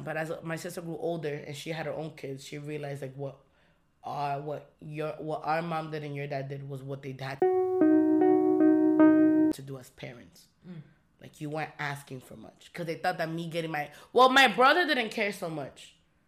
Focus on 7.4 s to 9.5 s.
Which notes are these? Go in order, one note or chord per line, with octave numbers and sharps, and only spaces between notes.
F#4
D#4
F#4
D#4
D#4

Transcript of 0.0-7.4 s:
But as my sister grew older and she had her own kids, she realized like what our what your what our mom did and your dad did was what they had